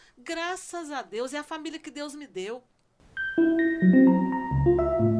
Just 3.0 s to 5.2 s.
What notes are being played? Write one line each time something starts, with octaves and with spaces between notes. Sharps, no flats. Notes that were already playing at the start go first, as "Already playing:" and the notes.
G6
E4
A#6
F#3
C4
A#5
A#5
C#2
F4
E5
A2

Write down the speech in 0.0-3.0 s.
Graças a Deus, é a família que Deus me deu.